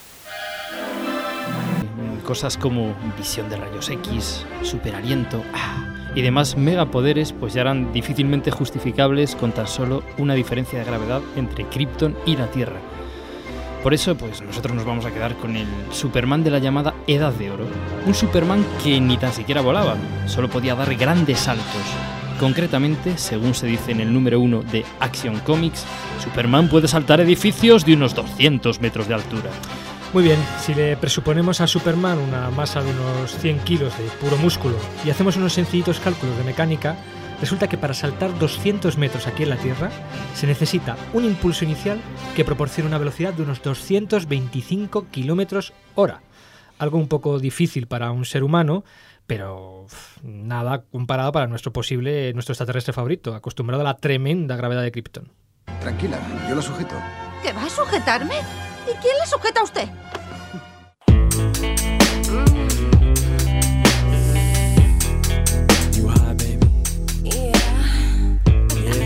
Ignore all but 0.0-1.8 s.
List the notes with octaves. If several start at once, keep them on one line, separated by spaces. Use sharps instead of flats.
D#5 F5 G5 F#6 G#6
G#3 B3 C4 D4 E4
D5 E5 G5 C6 E6 A6
B2 E3 F#3 G3 A#3 E4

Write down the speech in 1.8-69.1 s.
Mm, Cosas como visión de rayos X, superaliento ah, y demás megapoderes pues ya eran difícilmente justificables con tan solo una diferencia de gravedad entre Krypton y la Tierra. Por eso, pues nosotros nos vamos a quedar con el Superman de la llamada Edad de Oro. Un Superman que ni tan siquiera volaba, solo podía dar grandes saltos. Concretamente, según se dice en el número 1 de Action Comics, Superman puede saltar edificios de unos 200 metros de altura. Muy bien, si le presuponemos a Superman una masa de unos 100 kilos de puro músculo y hacemos unos sencillitos cálculos de mecánica, resulta que para saltar 200 metros aquí en la Tierra se necesita un impulso inicial que proporciona una velocidad de unos 225 kilómetros hora. Algo un poco difícil para un ser humano, pero nada comparado para nuestro posible, nuestro extraterrestre favorito, acostumbrado a la tremenda gravedad de Krypton. Tranquila, yo lo sujeto. ¿Que va a sujetarme? ¿Y quién le sujeta a usted?